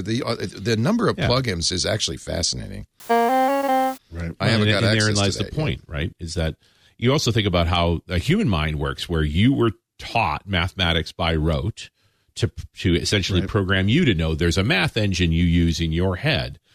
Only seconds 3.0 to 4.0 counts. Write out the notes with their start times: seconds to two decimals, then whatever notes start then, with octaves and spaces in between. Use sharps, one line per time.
3.10 A#3
3.29 C4
3.49 C#4
3.63 C#4
3.68 C4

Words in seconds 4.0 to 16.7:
Right. I haven't and, got and access therein lies to the that point, right? Is that you also think about how a human mind works, where you were taught mathematics by rote to to essentially program you to know there's a math engine you use in your head